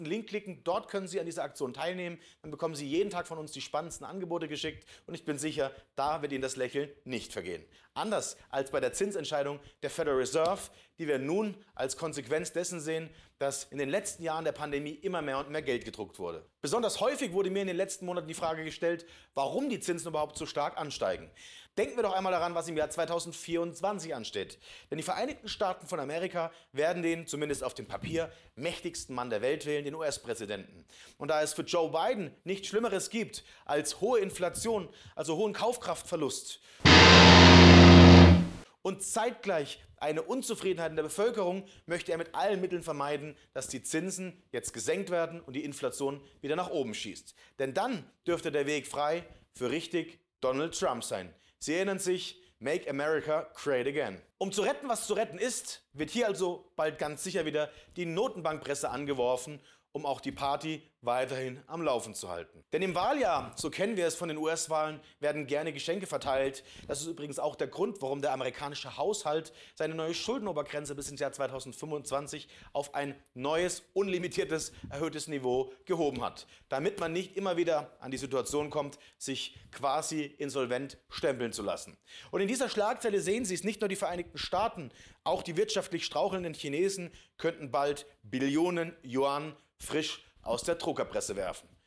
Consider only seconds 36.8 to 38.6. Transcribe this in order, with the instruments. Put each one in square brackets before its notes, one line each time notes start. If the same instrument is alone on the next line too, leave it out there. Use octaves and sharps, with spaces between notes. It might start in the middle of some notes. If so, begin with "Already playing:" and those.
[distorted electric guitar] F2 D#3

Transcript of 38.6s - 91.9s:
und zeitgleich eine Unzufriedenheit in der Bevölkerung möchte er mit allen Mitteln vermeiden, dass die Zinsen jetzt gesenkt werden und die Inflation wieder nach oben schießt. Denn dann dürfte der Weg frei für richtig Donald Trump sein. Sie erinnern sich, Make America Great Again. Um zu retten, was zu retten ist, wird hier also bald ganz sicher wieder die Notenbankpresse angeworfen um auch die Party weiterhin am Laufen zu halten. Denn im Wahljahr, so kennen wir es von den US-Wahlen, werden gerne Geschenke verteilt. Das ist übrigens auch der Grund, warum der amerikanische Haushalt seine neue Schuldenobergrenze bis ins Jahr 2025 auf ein neues, unlimitiertes, erhöhtes Niveau gehoben hat. Damit man nicht immer wieder an die Situation kommt, sich quasi insolvent stempeln zu lassen. Und in dieser Schlagzeile sehen Sie es, nicht nur die Vereinigten Staaten, auch die wirtschaftlich strauchelnden Chinesen könnten bald Billionen Yuan frisch aus der Druckerpresse werfen.